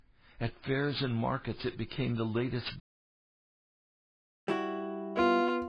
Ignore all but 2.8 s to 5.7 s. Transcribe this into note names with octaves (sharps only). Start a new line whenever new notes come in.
G3 E4 F#4
B3 F4